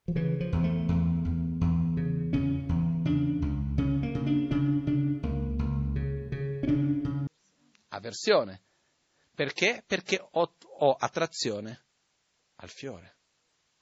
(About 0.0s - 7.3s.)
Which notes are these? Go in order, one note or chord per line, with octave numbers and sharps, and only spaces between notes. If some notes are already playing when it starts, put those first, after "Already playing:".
F3
C#3 E3
F3
E2
A3
E2
E2
E2
C#3
C#3 C#4
E2
C#3 D4
C#2
C#3 C#4
A#3
C#3
D4
C#3 D4
C#3 D4
C#2 A#3
C#2
C#3
C#3
C#4
C#3 D4
C#3